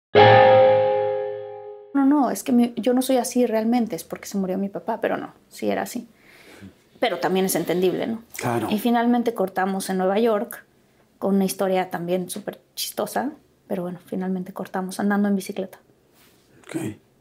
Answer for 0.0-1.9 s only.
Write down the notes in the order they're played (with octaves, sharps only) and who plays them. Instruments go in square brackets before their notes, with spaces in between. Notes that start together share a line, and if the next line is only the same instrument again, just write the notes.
[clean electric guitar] G#4 C5 D#5 E5 G5 G#5